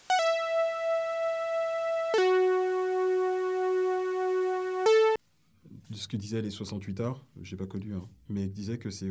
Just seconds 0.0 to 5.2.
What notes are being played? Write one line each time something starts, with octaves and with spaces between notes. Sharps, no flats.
F#5
E5
A4
F#4
A4